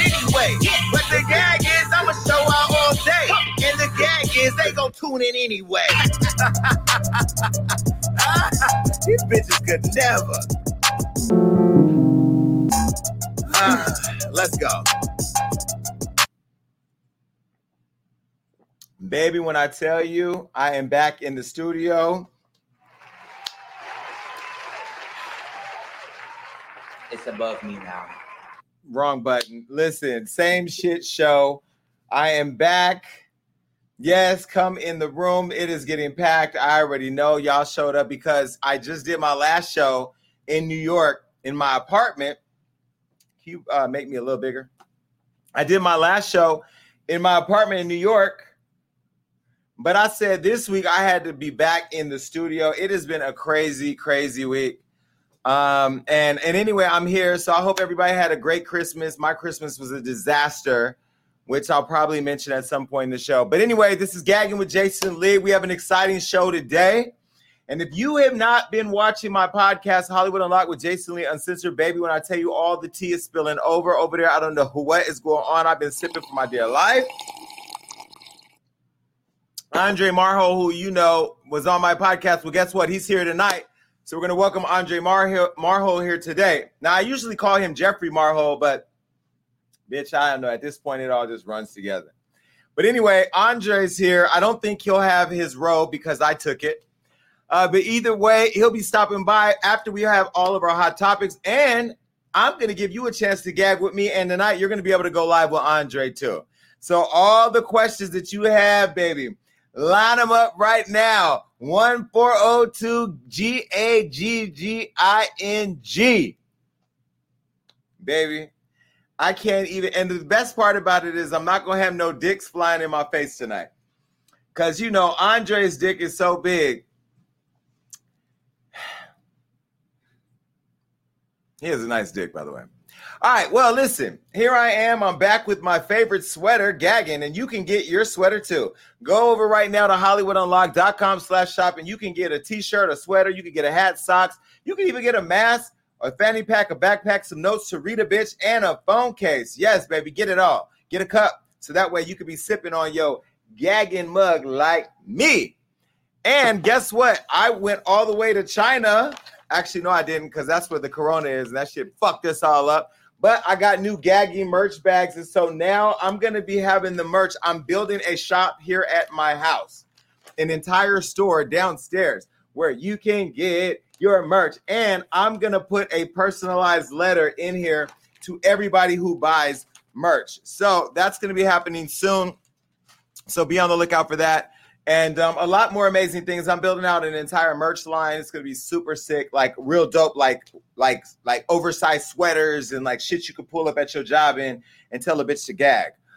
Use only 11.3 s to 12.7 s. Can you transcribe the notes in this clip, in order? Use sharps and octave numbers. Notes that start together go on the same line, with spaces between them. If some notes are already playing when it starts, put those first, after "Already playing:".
Already playing: F3 F#3 A3
F3
D#3
C3